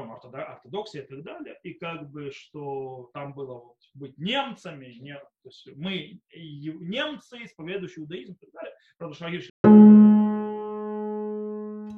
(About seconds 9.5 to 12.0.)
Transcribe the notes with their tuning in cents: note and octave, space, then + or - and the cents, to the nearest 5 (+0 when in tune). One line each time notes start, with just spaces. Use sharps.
G#3 +30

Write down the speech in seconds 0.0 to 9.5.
он ортодоксия и так далее, и как бы, что там было вот быть немцами, не, то есть мы немцы, исповедующие иудаизм и так далее. Правда, Шагирш